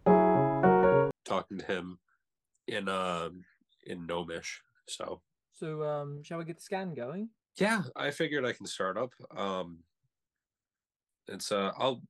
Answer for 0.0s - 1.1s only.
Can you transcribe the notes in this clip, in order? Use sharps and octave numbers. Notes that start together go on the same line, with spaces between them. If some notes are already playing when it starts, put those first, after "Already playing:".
F#3 E4 G#4
C#3
F#3 F#4 A#4
A#4 C#5
C#3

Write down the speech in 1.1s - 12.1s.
talking to him in uh, in Gnomish. So So, um, shall we get the scan going? yeah, I figured I can start up. Um, it's uh, I'll